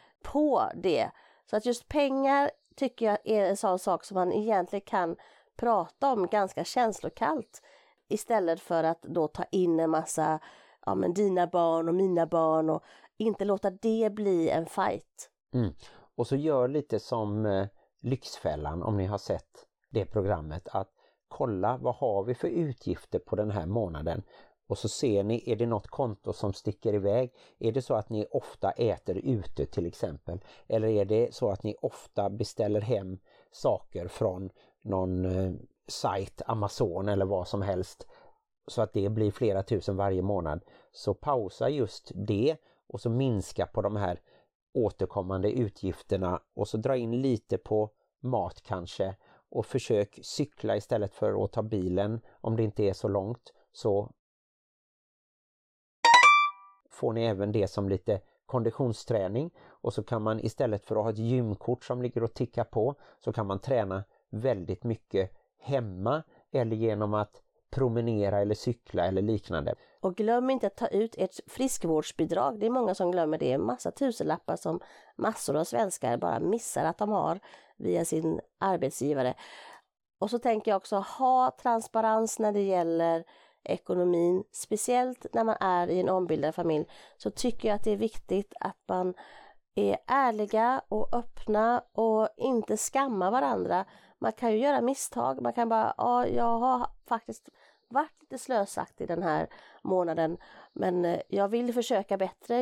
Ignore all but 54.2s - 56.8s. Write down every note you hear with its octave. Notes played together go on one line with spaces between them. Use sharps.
A#5
B5
D6